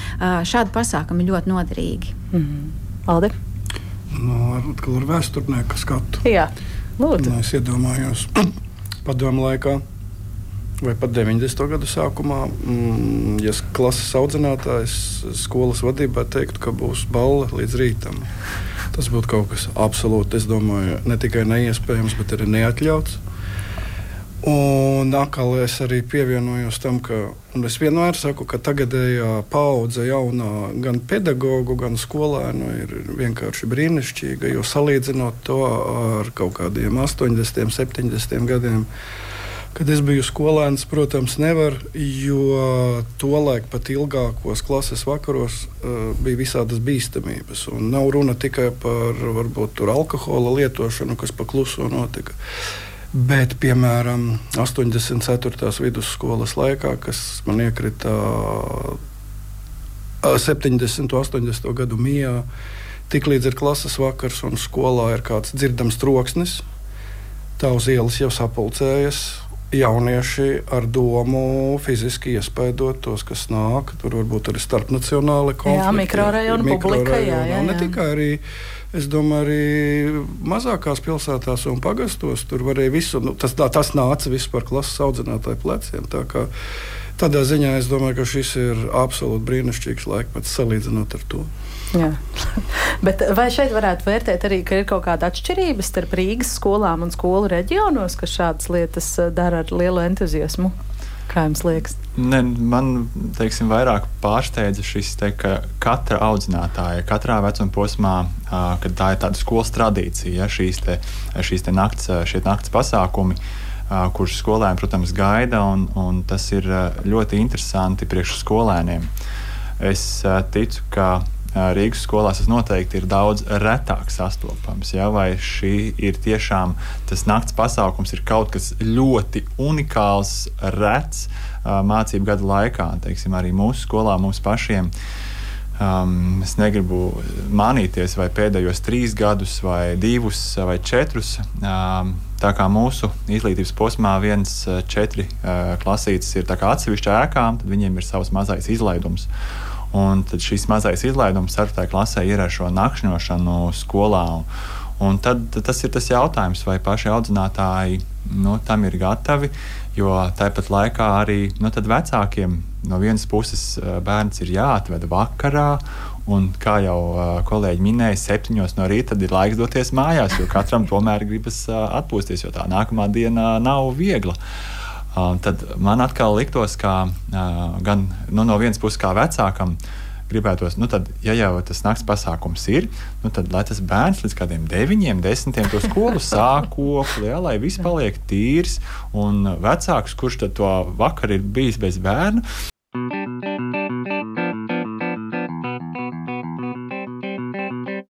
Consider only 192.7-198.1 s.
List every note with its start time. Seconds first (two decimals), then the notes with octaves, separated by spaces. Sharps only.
192.95 B2
193.11 G3 D4
193.26 B2
193.43 G3 D4
193.59 B2
193.74 G3 D4
193.89 B2
194.06 G3 D4
194.21 A2
194.37 F3 B3 D4
194.53 A2
194.69 F3 B3 D4
194.85 A2
195.01 F3 B3 D4
195.16 A2
195.32 F3 B3 D4
195.49 E2
195.64 B2 B3
195.80 E2
195.95 B2 B3
196.12 E2
196.27 B2 B3
196.43 E2
196.59 B2 B3
196.75 B2
196.91 G3 C4
197.07 B2
197.23 G3 C4
197.38 B2
197.54 G3 C4
197.70 B2
197.86 G3 C4